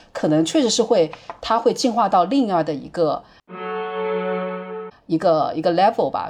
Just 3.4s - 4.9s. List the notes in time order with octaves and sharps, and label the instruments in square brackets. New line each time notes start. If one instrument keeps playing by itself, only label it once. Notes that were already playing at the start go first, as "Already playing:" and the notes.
[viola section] F#3 A4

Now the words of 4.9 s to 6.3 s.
一个一个 level 吧。